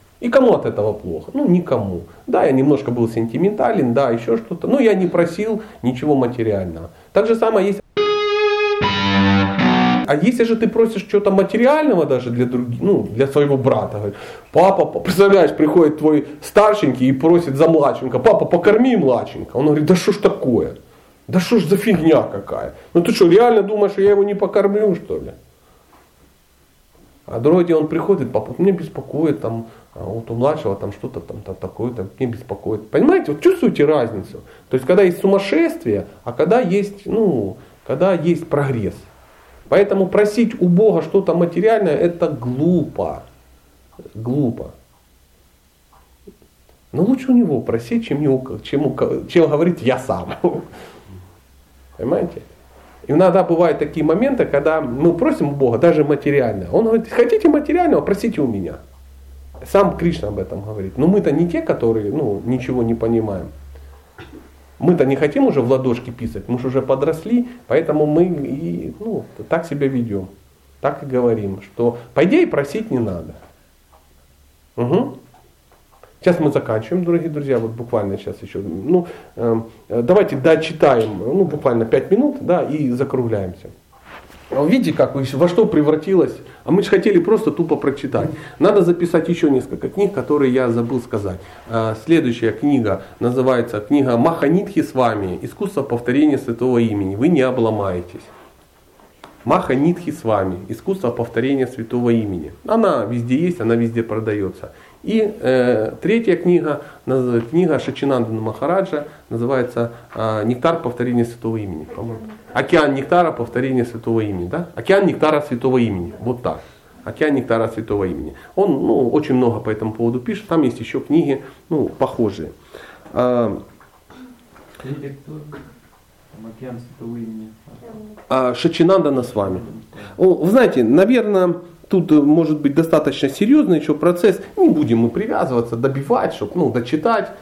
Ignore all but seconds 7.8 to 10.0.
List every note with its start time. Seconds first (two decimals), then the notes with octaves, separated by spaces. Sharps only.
7.97 G#4
8.82 G2 B5
9.59 F#3 B3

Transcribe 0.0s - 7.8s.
И кому от этого плохо? Ну, никому. Да, я немножко был сентиментален, да, еще что-то. Но я не просил ничего материального. Так же самое есть.